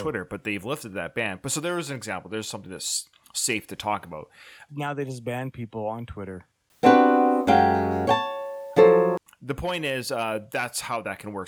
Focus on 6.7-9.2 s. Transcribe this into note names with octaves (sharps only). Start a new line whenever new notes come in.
B3 C4 D4 F#4 G4 B4
F#2 G#3 G4 F5 G5
C#5 G5 A5
F3 F#3 A4 C5